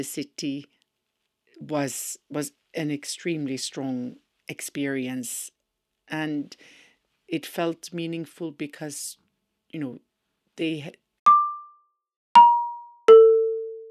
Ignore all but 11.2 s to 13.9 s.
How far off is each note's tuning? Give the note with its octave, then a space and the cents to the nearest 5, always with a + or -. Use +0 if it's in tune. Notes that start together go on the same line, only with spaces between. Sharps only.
D6 +15
A#5 +35
A4 +30